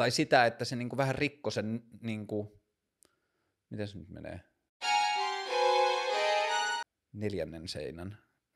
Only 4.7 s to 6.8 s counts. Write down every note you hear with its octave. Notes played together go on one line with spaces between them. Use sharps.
F#5 G#5 A#5 F6
G4 C6
F#4 A4 B4 C5 G#5
G#4 A4 D#5 G5
A#5 F#6